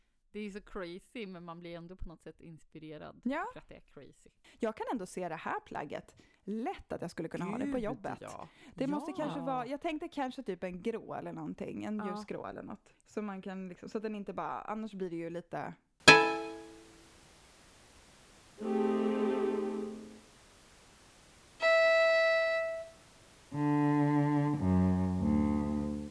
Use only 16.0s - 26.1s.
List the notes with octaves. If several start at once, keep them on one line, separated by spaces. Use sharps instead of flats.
E4 A4 G#5
A3 C4 D#4 G4 G#4
E5
D3
F#2
D2